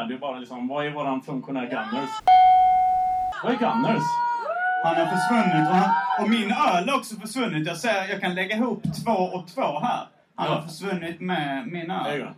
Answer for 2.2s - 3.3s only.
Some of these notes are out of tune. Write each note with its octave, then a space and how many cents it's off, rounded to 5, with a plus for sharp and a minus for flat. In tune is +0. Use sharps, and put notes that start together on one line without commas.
F#5 +5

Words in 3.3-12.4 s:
Vad är Gunners? Han har försvunnit och, han, och min öl har också försvunnit. Jag säger jag kan lägga ihop två och två här. Han har Ja. försvunnit med min öl.